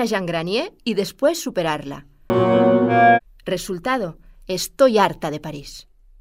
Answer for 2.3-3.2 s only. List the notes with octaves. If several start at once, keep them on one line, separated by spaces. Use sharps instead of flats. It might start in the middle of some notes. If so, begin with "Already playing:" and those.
Already playing: A#2 F#3
B3
A#2 A#3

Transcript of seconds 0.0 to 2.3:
Jean Granier y después superarla.